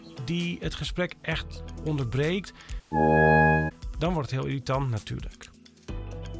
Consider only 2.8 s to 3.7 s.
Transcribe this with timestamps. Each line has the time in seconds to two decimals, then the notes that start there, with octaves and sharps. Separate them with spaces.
2.93 D#2 G#5